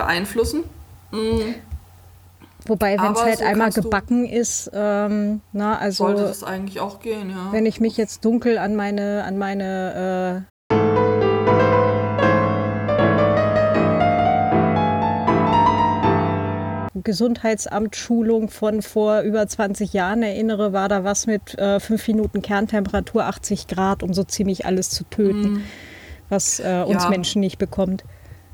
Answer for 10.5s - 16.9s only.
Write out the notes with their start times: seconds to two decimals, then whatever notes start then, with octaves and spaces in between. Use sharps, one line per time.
10.70 G#2 E3 A3 A4
10.96 B4
11.21 G4
11.47 G#2 E3 A3 B4
11.59 C5
11.72 B4
12.19 C#5
12.22 G#2 E3 A3 C5
12.88 D5
12.98 G#2 E3 A3 C#5
13.18 D5
13.37 D#5
13.56 D#5
13.74 G2 E3 A3 D#5
14.00 F5
14.19 F5
14.25 F#5
14.51 G2 E3 A3
14.76 G#5
15.02 A5
15.27 G2 E3 A3 B5
15.47 A5
15.53 A#5
15.66 B5
15.78 A#5
16.03 G2 E3 A3 A5